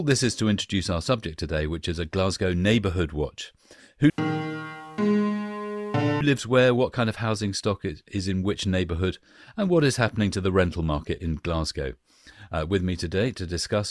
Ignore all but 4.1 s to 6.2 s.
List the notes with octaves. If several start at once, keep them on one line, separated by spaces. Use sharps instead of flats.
D#3
G#3
D3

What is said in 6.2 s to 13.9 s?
lives where, what kind of housing stock is in which neighbourhood, and what is happening to the rental market in Glasgow. Uh, with me today to discuss